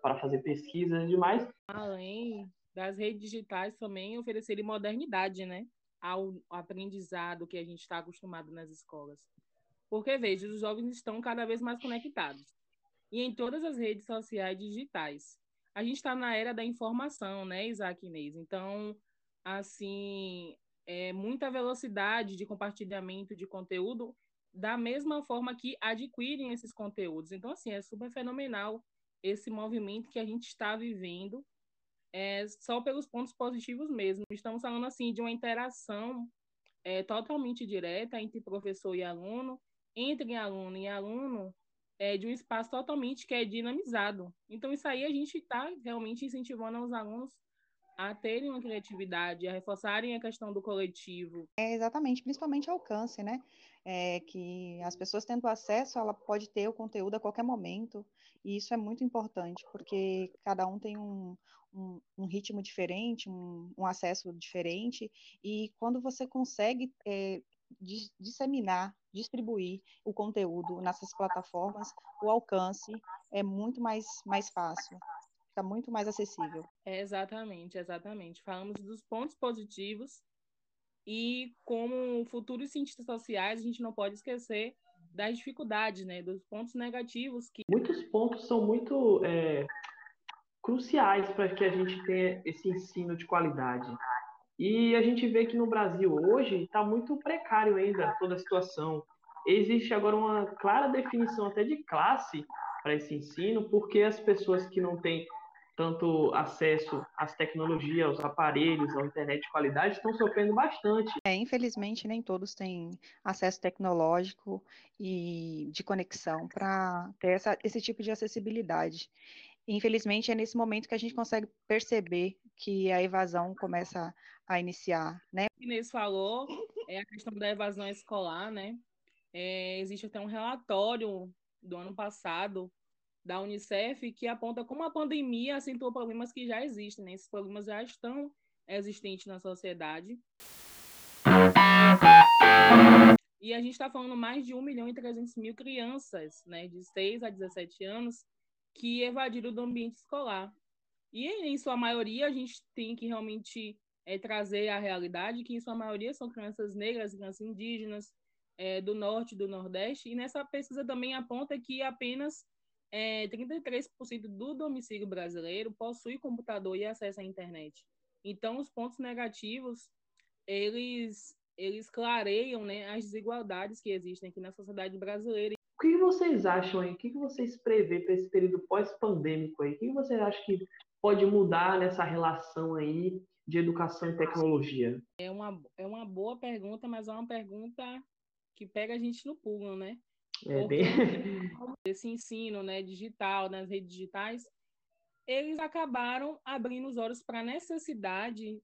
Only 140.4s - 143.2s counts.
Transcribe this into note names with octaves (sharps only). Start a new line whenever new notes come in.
C2 F#2
F#3 B5
E2 G#5
A#5
A4 G5
A2 A#3